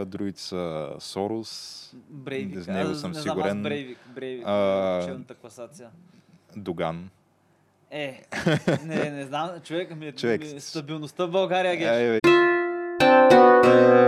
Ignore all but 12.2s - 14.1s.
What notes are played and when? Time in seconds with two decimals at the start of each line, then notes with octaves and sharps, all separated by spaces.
12.24 F4 E5
13.00 C4 D4 G5 A5
13.30 B3 F#4
13.63 B2 C4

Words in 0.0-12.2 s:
другите са Сорос, Брейвик. с него съм не сигурен. Знам, аз Брейвик, Брейвик, А, класация. Доган. Е, не, не знам, човек ми е Човек. ми- стабилността в България, геш.